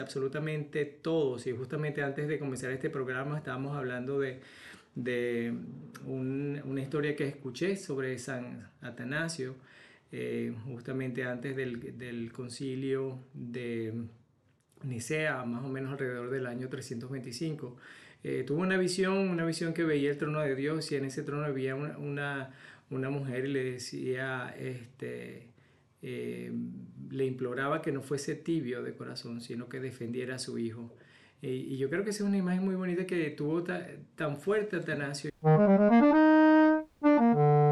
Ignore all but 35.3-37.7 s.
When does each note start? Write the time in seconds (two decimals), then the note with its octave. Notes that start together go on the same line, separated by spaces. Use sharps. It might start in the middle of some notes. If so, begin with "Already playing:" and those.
35.45 D#3
35.57 G#3
35.67 G3
35.78 G#3
35.90 A#3
36.01 D4
36.13 D#4
37.04 D4
37.19 A#3
37.34 D3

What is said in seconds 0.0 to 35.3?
absolutamente todos, y justamente antes de comenzar este programa estábamos hablando de, de una historia que escuché sobre San Atanasio, eh, justamente antes del, del, concilio de Nicea, más o menos alrededor del año 325. tuvo una visión, una visión que veía el trono de Dios y en ese trono había una, una, una mujer y le decía, este, eh, le imploraba que no fuese tibio de corazón, sino que defendiera a su hijo. y yo creo que esa es una imagen muy bonita que tuvo tan fuerte Atanasio